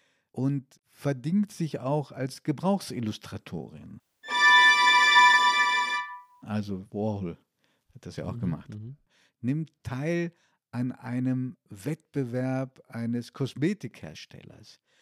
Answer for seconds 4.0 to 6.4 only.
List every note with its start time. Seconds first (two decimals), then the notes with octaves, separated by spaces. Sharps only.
4.31 B5 D6 A6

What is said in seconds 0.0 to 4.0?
und verdingt sich auch als Gebrauchsillustratorin.